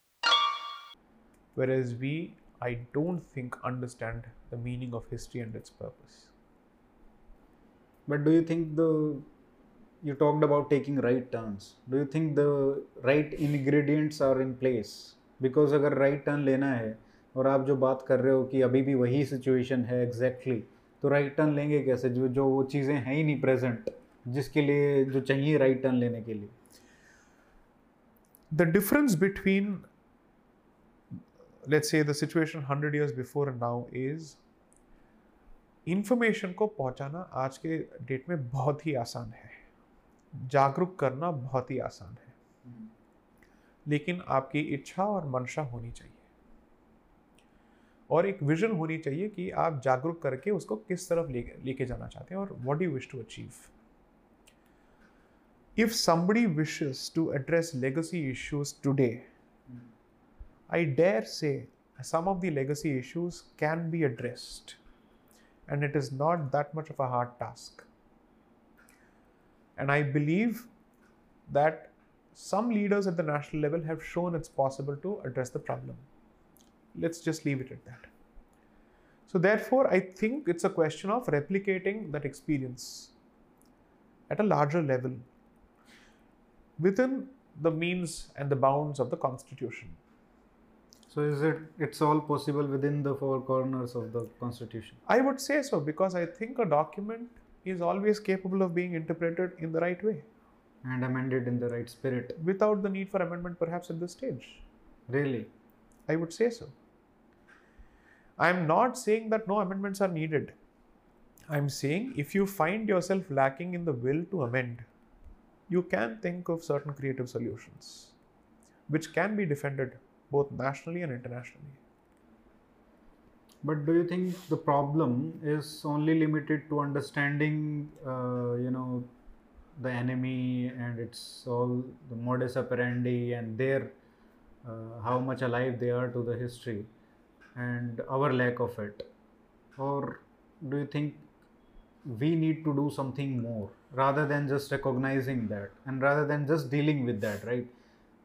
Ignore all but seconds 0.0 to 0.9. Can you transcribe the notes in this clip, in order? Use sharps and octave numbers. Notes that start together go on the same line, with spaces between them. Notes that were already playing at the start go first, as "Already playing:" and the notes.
A#5 C#6 D6 F6